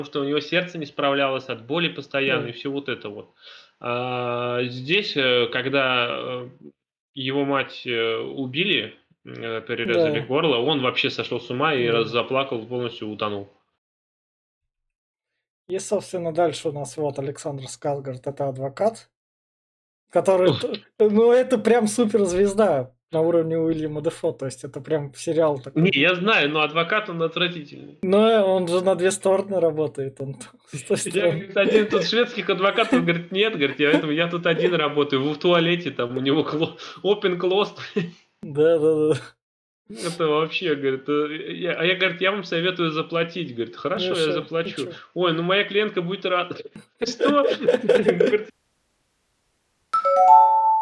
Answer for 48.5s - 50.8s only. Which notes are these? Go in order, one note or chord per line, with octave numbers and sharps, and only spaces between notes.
E6
C#5
F#5
A5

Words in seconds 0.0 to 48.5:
что у него сердце не справлялось от боли постоянно Да. и все вот это вот. А здесь, э, когда э, его мать э, убили, э, перерезали Да. горло, он вообще сошел с ума и Да. раз заплакал, полностью утонул. И, собственно, дальше у нас вот Александр Сказгард, это адвокат, который, ну, это прям суперзвезда на уровне Уильяма Дефо, то есть это прям сериал такой. Не, я знаю, но адвокат он отвратительный. Но он же на две стороны работает, он Я, говорит, один тут шведских адвокатов, говорит, нет, говорит, я, поэтому я тут один работаю, в туалете, там у него кло- open closed, Да, да, да. Это вообще, говорит, э, я- а я, говорит, я вам советую заплатить, говорит, хорошо, Хорошо, я заплачу. Ой, ну моя клиентка будет рада. Что? Говорит,